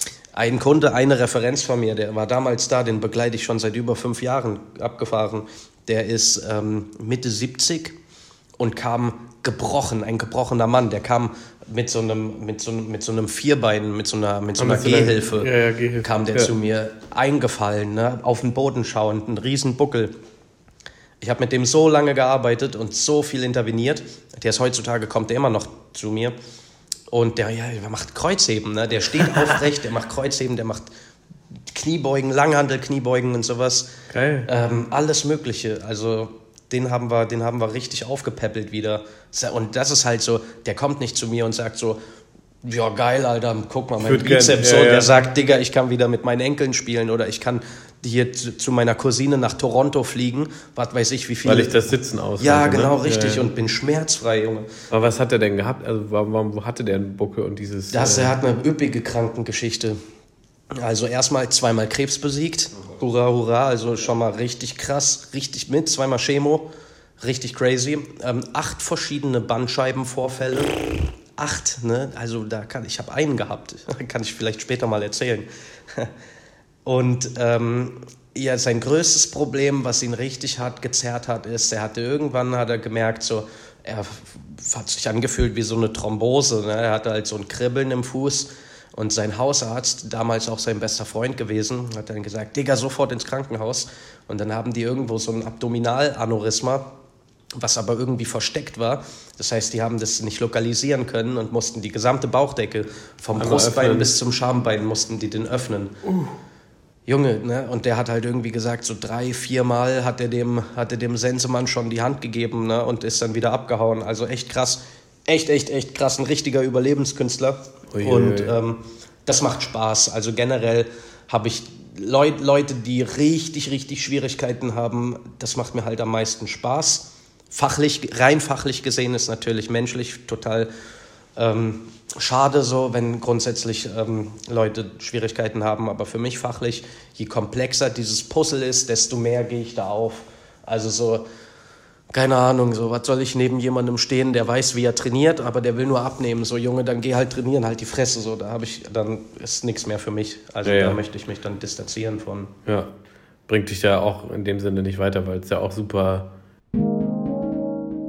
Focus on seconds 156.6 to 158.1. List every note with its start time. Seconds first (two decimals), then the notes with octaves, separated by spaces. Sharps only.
156.74 D#3 G#3 A#3
157.01 C4
157.26 C#4
157.42 D#4
157.52 C#4
157.91 D#4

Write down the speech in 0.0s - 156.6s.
ein Kunde, eine Referenz von mir, der war damals da, den begleite ich schon seit über fünf Jahren abgefahren. Der ist ähm, Mitte 70 und kam gebrochen, ein gebrochener Mann. Der kam mit so einem, mit so, mit so einem Vierbein, mit so einer, mit so einer Gehhilfe, ja, ja, Gehhilfe, kam der ja. zu mir eingefallen, ne? auf den Boden schauend, ein riesen Buckel. Ich habe mit dem so lange gearbeitet und so viel interveniert. Der ist heutzutage, kommt der immer noch zu mir. Und der, ja, der macht Kreuzheben, ne? der steht aufrecht, der macht Kreuzheben, der macht Kniebeugen, Langhandel, Kniebeugen und sowas. Geil. Ähm, alles Mögliche. Also den haben wir, den haben wir richtig aufgepäppelt wieder. Und das ist halt so, der kommt nicht zu mir und sagt so, ja geil, Alter, guck mal, mein Bizeps so. Ja, ja. Der sagt, Digga, ich kann wieder mit meinen Enkeln spielen oder ich kann hier zu meiner Cousine nach Toronto fliegen, was weiß ich, wie viel. Weil ich das Sitzen aus. Ja, ne? genau, ne? richtig ja, und bin schmerzfrei, Junge. Aber was hat er denn gehabt? Also warum, wo hatte der eine Bucke und dieses... Das, äh, er hat eine üppige Krankengeschichte. Also erstmal zweimal Krebs besiegt. Hurra, hurra. Also schon mal richtig krass, richtig mit. Zweimal Chemo. Richtig crazy. Ähm, acht verschiedene Bandscheibenvorfälle. Acht, ne? Also da kann ich habe einen gehabt. kann ich vielleicht später mal erzählen. Und ähm, ja, sein größtes Problem, was ihn richtig hart gezerrt hat, ist, er hatte irgendwann hat er gemerkt, so er hat sich angefühlt wie so eine Thrombose. Ne? Er hatte halt so ein Kribbeln im Fuß und sein Hausarzt, damals auch sein bester Freund gewesen, hat dann gesagt, Digga, sofort ins Krankenhaus. Und dann haben die irgendwo so ein Abdominalaneurysma was aber irgendwie versteckt war. Das heißt, die haben das nicht lokalisieren können und mussten die gesamte Bauchdecke vom Einmal Brustbein öffnen. bis zum Schambein mussten die den öffnen. Uh. Junge, ne? Und der hat halt irgendwie gesagt, so drei, vier Mal hat er dem, hat er dem Sensemann schon die Hand gegeben, ne? Und ist dann wieder abgehauen. Also echt krass. Echt, echt, echt krass. Ein richtiger Überlebenskünstler. Ui, und ähm, das macht Spaß. Also generell habe ich Leut, Leute, die richtig, richtig Schwierigkeiten haben, das macht mir halt am meisten Spaß. Fachlich, rein fachlich gesehen ist natürlich menschlich total ähm, schade so, wenn grundsätzlich ähm, Leute Schwierigkeiten haben, aber für mich fachlich, je komplexer dieses Puzzle ist, desto mehr gehe ich da auf. Also so, keine Ahnung, so, was soll ich neben jemandem stehen, der weiß, wie er trainiert, aber der will nur abnehmen. So, Junge, dann geh halt trainieren, halt die Fresse. So, da habe ich, dann ist nichts mehr für mich. Also ja, da ja. möchte ich mich dann distanzieren von. Ja, bringt dich ja auch in dem Sinne nicht weiter, weil es ja auch super,